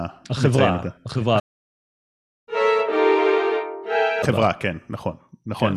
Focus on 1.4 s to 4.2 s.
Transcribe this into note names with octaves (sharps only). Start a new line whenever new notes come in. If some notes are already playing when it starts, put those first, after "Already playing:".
A4 A#4 C#5 E5
D#4 F4 G4 A4 A#4
A4 A#4 E5 G5 G#5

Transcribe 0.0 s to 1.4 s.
החברה, החברה הבאה.